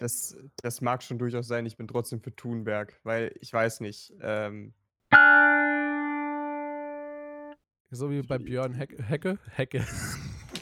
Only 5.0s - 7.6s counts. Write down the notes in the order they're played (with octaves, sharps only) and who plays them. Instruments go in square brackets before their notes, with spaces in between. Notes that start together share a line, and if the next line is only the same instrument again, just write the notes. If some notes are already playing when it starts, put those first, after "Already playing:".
[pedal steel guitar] D4 G#5 F6 F#6